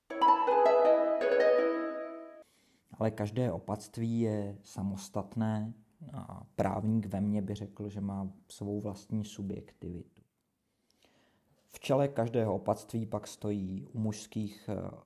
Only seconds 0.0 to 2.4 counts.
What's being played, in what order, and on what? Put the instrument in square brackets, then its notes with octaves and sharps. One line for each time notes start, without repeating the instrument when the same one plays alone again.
[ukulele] E4 C#5
B5
A5
G#4 B4 G#5
E5
E4 D#5
G#4 B4 C#5
C#5
D#5
E4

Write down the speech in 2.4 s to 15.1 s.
ale každé opatství je samostatné a právník ve mně by řekl, že má svou vlastní subjektivitu. V čele každého opatství pak stojí u mužských eh,